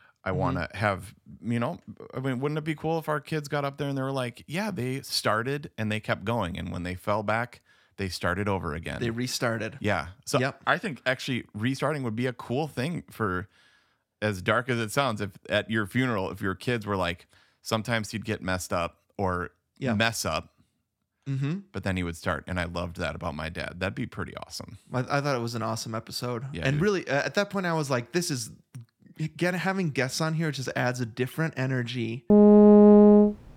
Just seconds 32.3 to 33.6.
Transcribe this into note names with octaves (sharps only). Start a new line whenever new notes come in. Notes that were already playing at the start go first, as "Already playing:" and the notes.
Already playing: G#3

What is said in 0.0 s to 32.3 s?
I want Mm-hmm. to have, you know, I mean, wouldn't it be cool if our kids got up there and they were like, yeah, they started and they kept going. And when they fell back, they started over again. They restarted. yeah. So Yep. I think actually restarting would be a cool thing for, as dark as it sounds, if at your funeral, if your kids were like, sometimes you'd get messed up or Yeah. mess up, Mm-hmm. but then he would start. And I loved that about my dad. That'd be pretty awesome. I, I thought it was an awesome episode. Yeah, and dude. really, uh, at that point, I was like, this is get having guests on here just adds a different energy.